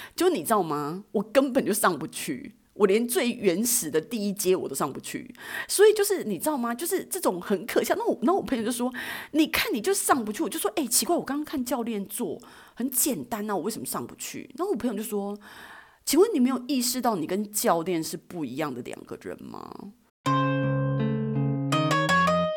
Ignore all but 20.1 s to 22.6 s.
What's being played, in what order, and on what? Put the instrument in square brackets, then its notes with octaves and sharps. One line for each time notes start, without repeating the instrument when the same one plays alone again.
[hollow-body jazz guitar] C#3 [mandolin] C5
[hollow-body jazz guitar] C#2
A3
C#3
[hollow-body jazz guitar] D#3 [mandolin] D#5
[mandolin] C#5
[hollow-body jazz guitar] F2 [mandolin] C#5
[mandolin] D#5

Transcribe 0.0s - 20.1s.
就你知道吗？我根本就上不去，我连最原始的第一阶我都上不去。所以就是你知道吗？就是这种很可笑。那我，那我朋友就说：“你看你就上不去。”我就说：“哎、奇怪，我刚刚看教练做很简单啊，我为什么上不去？”然后我朋友就说：“请问你没有意识到你跟教练是不一样的两个人吗？”